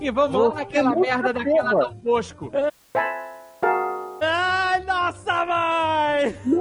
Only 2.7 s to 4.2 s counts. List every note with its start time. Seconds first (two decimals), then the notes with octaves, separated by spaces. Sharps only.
2.95 C5 E5 G#5 A5 B5
3.63 F#4 G#4 A#4 F5 A5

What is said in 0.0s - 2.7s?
E vamos lá naquela merda daquela. Dom Bosco.